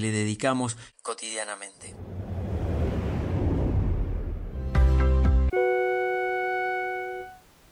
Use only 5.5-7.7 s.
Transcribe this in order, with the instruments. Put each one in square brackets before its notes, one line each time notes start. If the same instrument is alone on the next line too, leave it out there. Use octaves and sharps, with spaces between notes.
[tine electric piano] F#4 B4 [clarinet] F#5